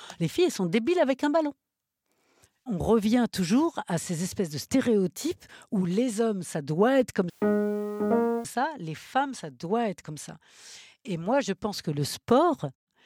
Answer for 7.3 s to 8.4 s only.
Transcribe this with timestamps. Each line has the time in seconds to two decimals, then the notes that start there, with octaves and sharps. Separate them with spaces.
7.42 G#3
8.00 G#3
8.11 A#3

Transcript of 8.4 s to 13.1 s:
ça, les femmes, ça doit être comme ça. Et moi, je pense que le sport,